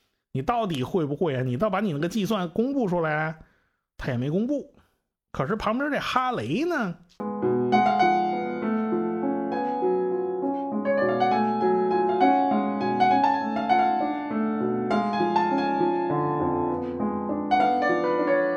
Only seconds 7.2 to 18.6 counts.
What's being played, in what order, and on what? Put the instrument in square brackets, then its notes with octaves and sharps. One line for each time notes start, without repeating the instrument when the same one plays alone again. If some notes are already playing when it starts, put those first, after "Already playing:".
Already playing: [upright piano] G#3 B3
B2
[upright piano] G#3 [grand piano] F#5
[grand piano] F5
[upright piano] F3 [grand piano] F#5
[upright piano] B3
A3
F3
C#4
[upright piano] B3 [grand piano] G#5
[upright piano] F#3
F4
C#4
G#3
[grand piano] C#5
[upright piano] B2 [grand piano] D5
[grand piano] F5
F#5
[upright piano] A3 [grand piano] G#5
[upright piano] F#3 [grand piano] G#5
[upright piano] F4 [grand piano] G#5
[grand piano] F5
[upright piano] C#4 [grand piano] F#5
[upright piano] G#3 [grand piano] F5
[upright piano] B2 [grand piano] G#5
[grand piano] F#5
[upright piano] C#4 [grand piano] G#5
[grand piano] A5
G#5
[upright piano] A3
[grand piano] F5
[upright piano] F4 [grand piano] F#5
[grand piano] F5
[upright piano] D4
A3
B2
[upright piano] G#3 [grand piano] F5
[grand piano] G#5
[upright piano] F3
[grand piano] A5
[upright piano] C#4
[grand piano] G#5
[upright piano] F3
D3
F2
B3
G#3
D4
[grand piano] F#5
[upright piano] B3 [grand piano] F5
[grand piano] D5
[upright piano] F3
[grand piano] B4
[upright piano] D4
[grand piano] C#5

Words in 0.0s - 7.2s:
你到底会不会啊？你倒把你那个计算公布出来，他也没公布。可是旁边这哈雷呢，